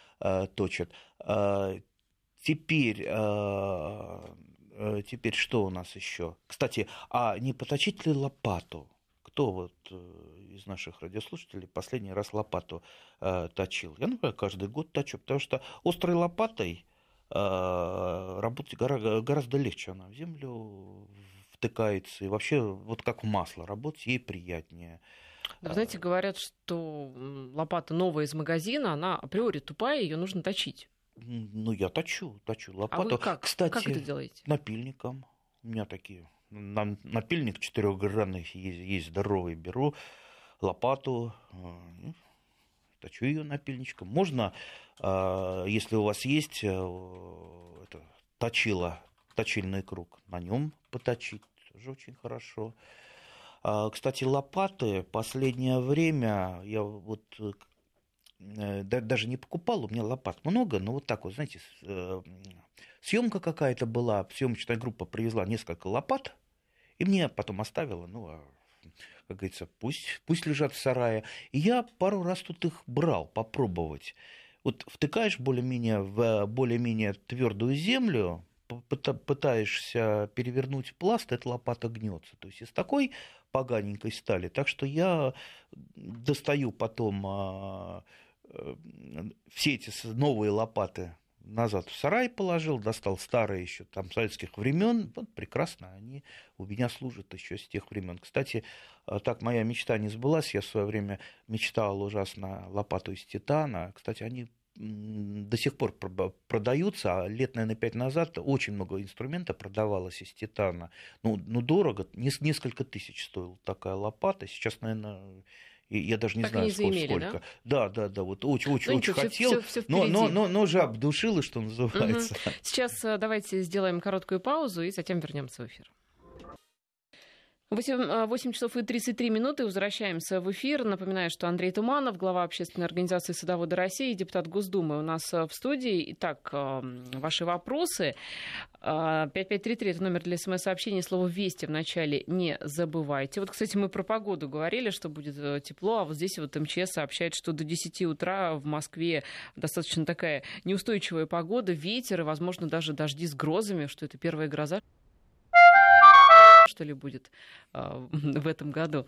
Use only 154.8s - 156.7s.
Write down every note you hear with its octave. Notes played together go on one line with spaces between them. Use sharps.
F5
G5
D6
C#6
E5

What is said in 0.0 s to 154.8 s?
э, точит. Э, теперь, э, э, теперь что у нас еще? Кстати, а не поточить ли лопату? Кто вот э, из наших радиослушателей последний раз лопату э, точил? Я, например, каждый год точу, потому что острой лопатой э, работать гораздо, гораздо легче. Она в землю втыкается, и вообще вот как в масло работать ей приятнее. Вы знаете, говорят, что лопата новая из магазина, она априори тупая, ее нужно точить. Ну, я точу, точу лопату. А вы как? Кстати, как это делаете? Напильником. У меня такие на, напильник четырехгранный есть, есть здоровый, беру лопату, э, точу ее напильничком. Можно, э, если у вас есть э, это, точила, точильный круг, на нем поточить, тоже очень хорошо. А, кстати, лопаты последнее время я вот даже не покупал, у меня лопат много, но вот так вот, знаете, съемка какая-то была, съемочная группа привезла несколько лопат, и мне потом оставила, ну, а, как говорится, пусть, пусть лежат в сарае. И я пару раз тут их брал попробовать. Вот втыкаешь более-менее в более-менее твердую землю, пытаешься перевернуть пласт, эта лопата гнется. То есть из такой поганенькой стали. Так что я достаю потом а, э, все эти новые лопаты назад в сарай положил, достал старые еще там советских времен. Вот прекрасно, они у меня служат еще с тех времен. Кстати, э, так моя мечта не сбылась. Я в свое время мечтал ужасно лопату из титана. Кстати, они до сих пор продаются, а лет, наверное, пять назад очень много инструмента продавалось из титана. Ну, ну дорого, несколько тысяч стоила такая лопата. Сейчас, наверное, я даже не так знаю, не сколько. Заимели, сколько. Да? да, да, да, вот очень, очень, ну, очень хотел, всё, всё но, но, но, но жаб душила, что называется. Угу. Сейчас э, давайте сделаем короткую паузу и затем вернемся в эфир. 8, 8 э, часов и 33 минуты. Возвращаемся в эфир. Напоминаю, что Андрей Туманов, глава общественной организации «Садоводы России», депутат Госдумы у нас э, в студии. Итак, ваши вопросы. 5533 это номер для смс-сообщений. Слово «Вести» в начале не забывайте. Вот, кстати, мы про погоду говорили, что будет э, тепло, а вот здесь вот МЧС сообщает, что до 10 утра в Москве достаточно такая неустойчивая погода, ветер и, возможно, даже дожди с грозами, что это первая гроза,